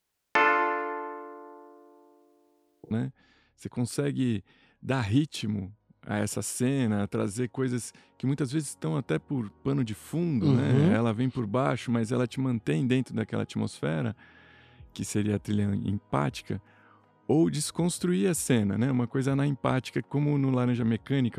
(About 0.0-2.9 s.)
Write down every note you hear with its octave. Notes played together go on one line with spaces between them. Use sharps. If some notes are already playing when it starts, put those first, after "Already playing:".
D4 F4 A4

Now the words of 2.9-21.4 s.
né? Você consegue dar ritmo a essa cena, trazer coisas que muitas vezes estão até por pano de fundo, né? uhum. né? Ela vem por baixo, mas ela te mantém dentro daquela atmosfera, que seria a trilha empática, ou desconstruir a cena, né? Uma coisa na empática, como no Laranja Mecânica,